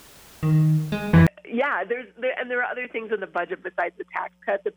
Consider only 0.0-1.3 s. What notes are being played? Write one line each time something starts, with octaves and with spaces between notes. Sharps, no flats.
D#3
G#3
F2 E3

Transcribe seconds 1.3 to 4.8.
yeah. There's there, and there are other things in the budget besides the tax cut that